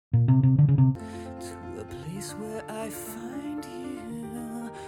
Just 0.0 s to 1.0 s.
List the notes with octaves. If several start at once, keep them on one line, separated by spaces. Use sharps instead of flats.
A#2
C3
C3
D3
C#3
C3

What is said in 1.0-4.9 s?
to a place where I find you.